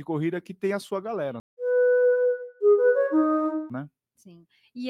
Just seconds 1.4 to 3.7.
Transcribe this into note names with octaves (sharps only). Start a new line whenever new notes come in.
B4
G#4
B4
C#5
D#4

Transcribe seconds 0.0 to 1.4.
de corrida que tem a sua galera,